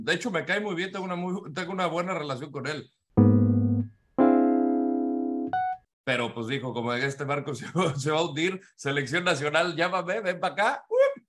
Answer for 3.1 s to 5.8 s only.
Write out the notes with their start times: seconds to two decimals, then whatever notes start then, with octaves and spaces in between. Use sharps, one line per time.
3.17 G#2 A#3 B3
4.19 C4 D4 E4 G#4 F5
5.53 F#5